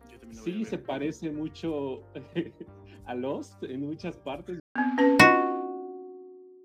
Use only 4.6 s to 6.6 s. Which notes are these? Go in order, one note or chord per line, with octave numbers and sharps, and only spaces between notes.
B3 C4
C#4 B4 A5
D#4 F4 F#4 D#5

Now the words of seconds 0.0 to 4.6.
Sí, se parece mucho a Lost en muchas partes.